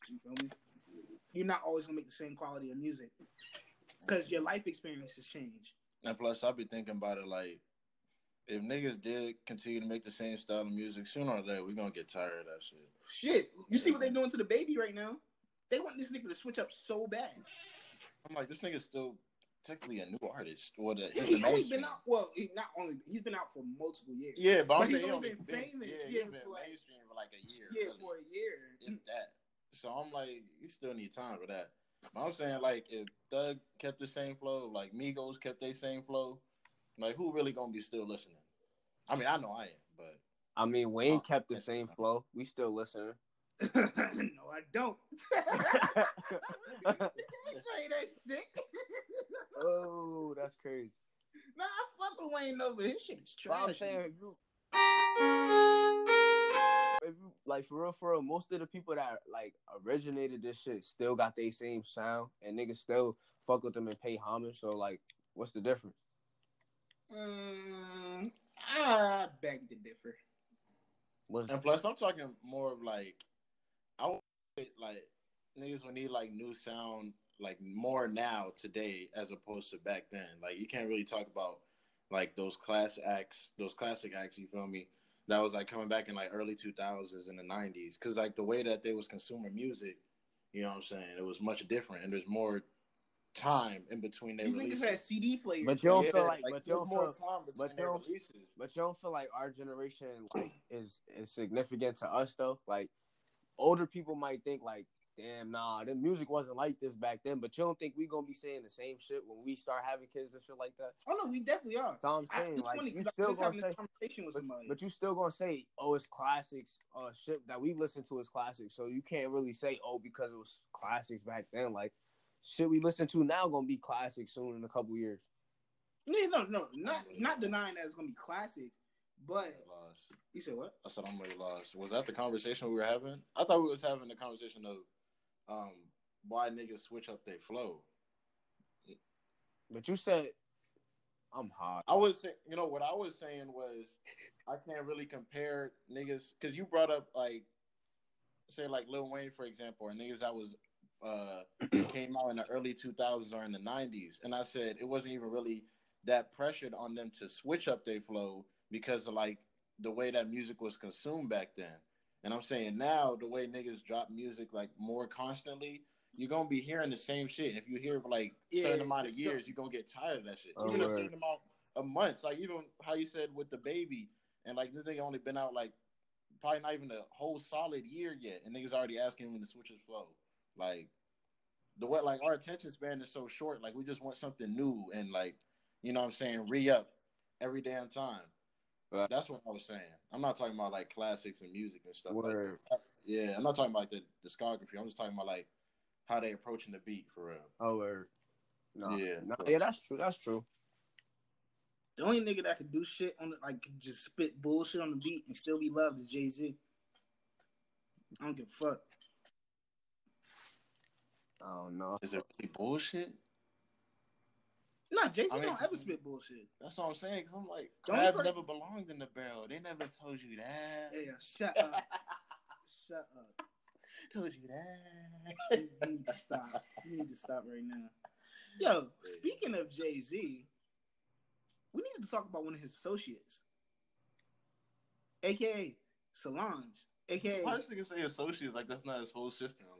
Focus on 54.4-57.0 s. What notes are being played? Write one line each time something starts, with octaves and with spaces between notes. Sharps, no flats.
G4 A#5
C#4 A#4
G#4
A#4
C5 G#5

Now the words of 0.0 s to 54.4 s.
You feel me? You're not always gonna make the same quality of music because your life experiences change. And plus, I've been thinking about it like, if niggas did continue to make the same style of music, sooner or later we're gonna get tired of that shit. Shit, you see what they're doing to the baby right now? They want this nigga to switch up so bad. I'm like, this nigga's still technically a new artist. Or the, Yeah, he's only been out. Well, he not only he's been out for multiple years. Yeah, but, But I'm he's saying only only been famous, Yeah, yeah, he's been for like- mainstream for like a year. Yeah, really, for a year. if that. So I'm like, you still need time for that. But I'm saying like, if Thug kept the same flow, like Migos kept their same flow, like who really gonna be still listening? I mean, I know I am, but I mean, Wayne Oh, kept the same flow. We still listening. no, I don't. That shit. oh, that's crazy. Nah, I fuck with Wayne though, but his shit is But I'm saying, if you,